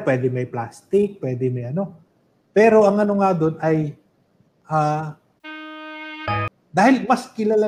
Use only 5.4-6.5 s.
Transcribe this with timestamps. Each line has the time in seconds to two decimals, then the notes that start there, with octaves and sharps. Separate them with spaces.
5.44 D#4
6.28 G#2 E3 D#5 G#5 D#7